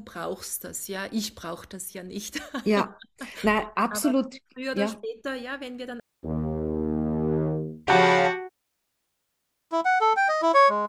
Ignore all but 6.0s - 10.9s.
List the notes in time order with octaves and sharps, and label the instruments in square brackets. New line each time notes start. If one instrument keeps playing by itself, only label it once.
[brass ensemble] D#2
[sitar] C#3 F3 [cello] F#4 [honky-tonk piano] G4 F#5 A5
[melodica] E4
F#5
A4
G5
D#5
E4
C#5
G#3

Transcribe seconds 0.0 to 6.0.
brauchst das, ja, ich brauche das ja nicht. ja, nein, Aber absolut, früher oder ja, später, ja, wenn wir dann